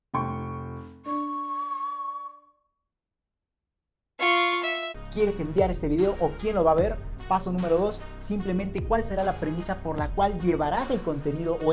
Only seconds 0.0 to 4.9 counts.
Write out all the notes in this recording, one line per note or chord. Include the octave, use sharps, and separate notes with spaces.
F1 G5 C#6
D4 C#6
F4 C#6
E5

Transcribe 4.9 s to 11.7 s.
quieres enviar este video o quién lo va a ver. Paso número 2, simplemente cuál será la premisa por la cual llevarás el contenido o